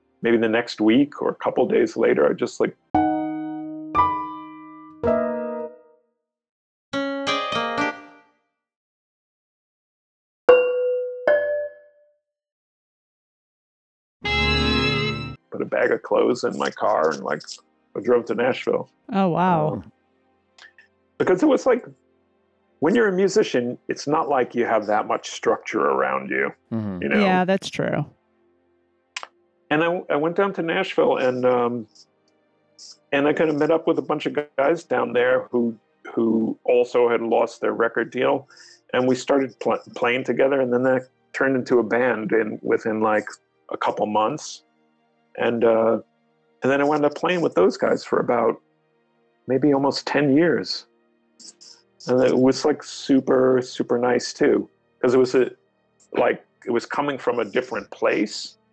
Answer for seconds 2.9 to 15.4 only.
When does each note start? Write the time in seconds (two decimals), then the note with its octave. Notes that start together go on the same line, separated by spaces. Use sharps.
2.95 D#4 F#5
3.95 B5 D6
5.04 A#3 A#4 B4 D#5 E5
6.93 C#4
7.27 G#4 C5 D5 D#5 G5 G#5
7.52 A#3 D#5
7.77 D4 G4
10.49 B4
11.28 D5
14.25 D2 A#2 C4 G#4 E6